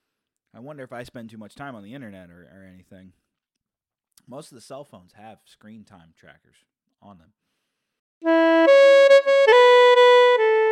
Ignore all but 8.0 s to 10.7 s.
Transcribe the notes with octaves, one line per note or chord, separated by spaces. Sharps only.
E4
C#5
C#5
C#5
A4
B4
B4
A4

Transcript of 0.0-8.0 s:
i wonder if i spend too much time on the internet or, or anything. Most of the cell phones have screen time trackers on them.